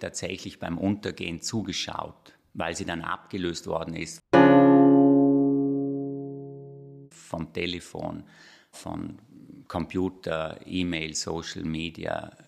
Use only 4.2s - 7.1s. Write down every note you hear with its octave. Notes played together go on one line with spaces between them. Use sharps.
C#3 F3 D4